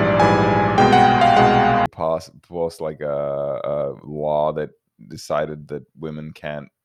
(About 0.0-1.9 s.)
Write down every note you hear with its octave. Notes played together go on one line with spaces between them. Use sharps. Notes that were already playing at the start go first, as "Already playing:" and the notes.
Already playing: A#1 G#2 E3 G3 D5
A#1 G#2 E3 G3 G#5
C2 B2 G#3 G5
F#5
F#5
F5
C2 B2 G#3 F#5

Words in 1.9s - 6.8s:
pass pass like a, a law that decided that women can't